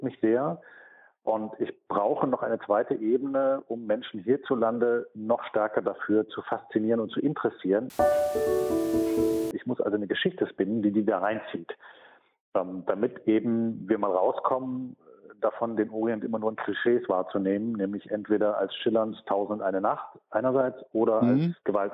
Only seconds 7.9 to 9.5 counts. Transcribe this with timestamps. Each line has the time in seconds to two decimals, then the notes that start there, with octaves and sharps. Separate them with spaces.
7.99 D5 F#5
8.35 A4
8.47 F#4
8.70 E4
8.93 E4 A4
9.17 E4 A4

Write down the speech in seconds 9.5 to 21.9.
Ich muss also eine Geschichte spinnen, die die da reinzieht. Ähm, damit eben wir mal rauskommen davon, den Orient immer nur in Klischees wahrzunehmen, nämlich entweder als schillernd Tausend eine Nacht einerseits oder mhm. als Gewalt